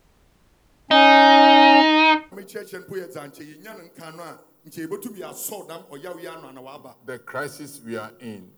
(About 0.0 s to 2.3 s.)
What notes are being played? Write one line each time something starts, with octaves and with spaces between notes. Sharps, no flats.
C#4 D#4